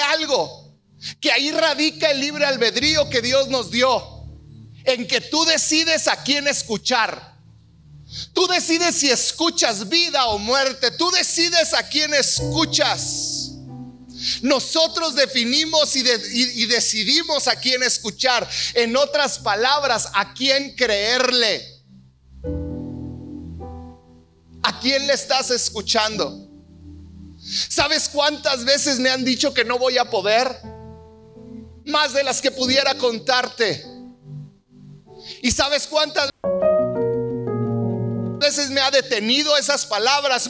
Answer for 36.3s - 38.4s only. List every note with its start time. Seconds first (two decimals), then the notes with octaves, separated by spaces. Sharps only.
36.44 F#3 C#5
36.61 F#3 D#5
36.79 B2
36.95 B2 A#4
37.14 B2
37.30 B2
37.47 A#2 G#4
37.65 A#2
37.82 F#3
37.98 A#2
38.15 F#3